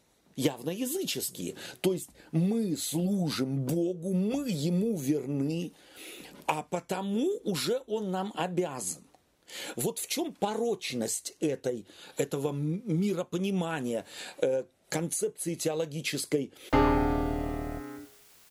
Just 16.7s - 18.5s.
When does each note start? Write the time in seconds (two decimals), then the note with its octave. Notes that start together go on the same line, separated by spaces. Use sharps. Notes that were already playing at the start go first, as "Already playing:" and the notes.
16.73 D#1 C3 D4 G#4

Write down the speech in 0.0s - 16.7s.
Явно языческие. То есть мы служим Богу, мы Ему верны, а потому уже Он нам обязан. Вот в чем порочность этой, этого миропонимания, э, концепции теологической,